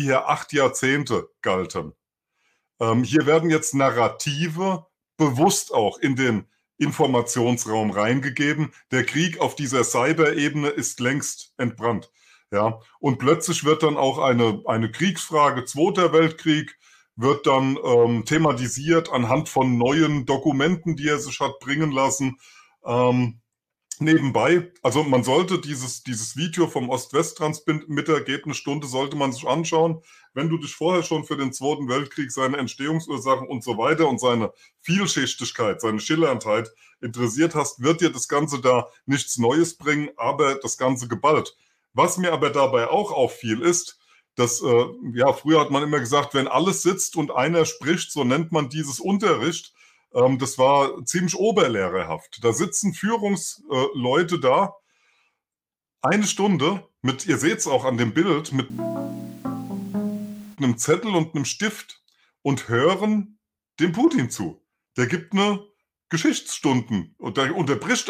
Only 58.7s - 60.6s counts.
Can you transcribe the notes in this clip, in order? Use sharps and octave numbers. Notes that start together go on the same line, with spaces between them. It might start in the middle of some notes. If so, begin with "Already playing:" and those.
Already playing: B2 G3 A#3 D4
E4
C#4
A#2 F3 A3 C4
G3
G#3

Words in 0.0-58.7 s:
hier acht Jahrzehnte galten. Ähm, hier werden jetzt Narrative bewusst auch in den Informationsraum reingegeben. Der Krieg auf dieser Cyber-Ebene ist längst entbrannt. Ja, und plötzlich wird dann auch eine, eine Kriegsfrage, Zweiter Weltkrieg, wird dann ähm, thematisiert anhand von neuen Dokumenten, die er sich hat bringen lassen. Ähm, nebenbei, also man sollte dieses, dieses Video vom Ost-West-Transmitter geht eine Stunde, sollte man sich anschauen. Wenn du dich vorher schon für den Zweiten Weltkrieg, seine Entstehungsursachen und so weiter und seine Vielschichtigkeit, seine Schillerndheit interessiert hast, wird dir das Ganze da nichts Neues bringen, aber das Ganze geballt. Was mir aber dabei auch auffiel, ist, dass, äh, ja, früher hat man immer gesagt, wenn alles sitzt und einer spricht, so nennt man dieses Unterricht. Ähm, das war ziemlich oberlehrerhaft. Da sitzen Führungsleute da, eine Stunde mit, ihr seht es auch an dem Bild, mit